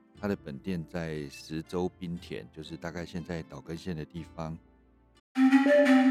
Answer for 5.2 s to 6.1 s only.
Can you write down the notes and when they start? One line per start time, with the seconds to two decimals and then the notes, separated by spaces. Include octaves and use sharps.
5.36 C4
5.51 C#4
5.67 D5
5.85 C4